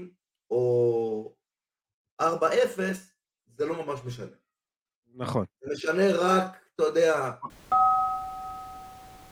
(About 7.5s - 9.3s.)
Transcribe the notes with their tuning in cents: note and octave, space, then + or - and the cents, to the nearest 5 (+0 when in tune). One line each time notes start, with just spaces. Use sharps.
F#5 +40 D#6 +35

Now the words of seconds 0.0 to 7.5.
או 4-0, זה לא ממש משנה. נכון. זה משנה רק, אתה יודע,